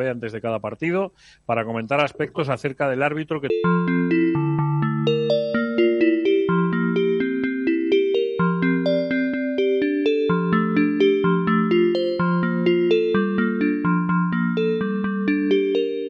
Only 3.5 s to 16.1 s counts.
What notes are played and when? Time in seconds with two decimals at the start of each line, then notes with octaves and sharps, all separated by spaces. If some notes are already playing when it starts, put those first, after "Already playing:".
Already playing: F4 A4
3.64 F3
3.88 C4
4.11 E4
4.35 D3
4.59 D3
4.82 A3
5.07 A#4
5.30 D5
5.54 A#3
5.78 F4
6.01 E4
6.25 G4
6.49 F3
6.73 A#3
6.96 G4
7.20 C4
7.44 C4
7.67 E4
7.92 G4
8.14 A#4
8.39 F3
8.62 C4
8.86 D5
9.11 C4
9.33 C4
9.58 G4
9.82 D4
10.06 A4
10.29 F3
10.53 A3
10.76 D4
11.00 G4
11.24 F3
11.47 A3
11.71 F4
11.95 C5
12.19 F3
12.43 A#3
12.66 F4
12.91 A4
13.14 G3
13.38 A#3
13.61 D4
13.85 F3
14.09 F3
14.32 A#3
14.57 A4
14.81 G3
15.04 G3
15.28 D4
15.51 G4
15.75 A#4